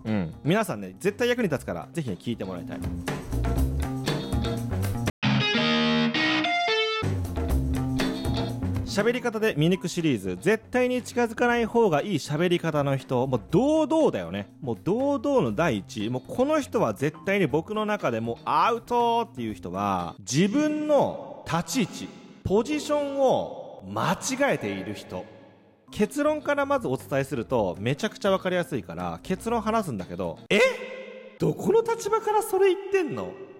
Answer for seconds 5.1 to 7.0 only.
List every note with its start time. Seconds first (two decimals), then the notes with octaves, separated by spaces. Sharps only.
5.24 C3 G#3
5.41 G#4
5.55 A#3 D#5
6.15 B3 D#4
6.45 F5
6.68 A4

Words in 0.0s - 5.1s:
うん。皆さんね、絶対役に立つから、ぜひね、聞いてもらいたい。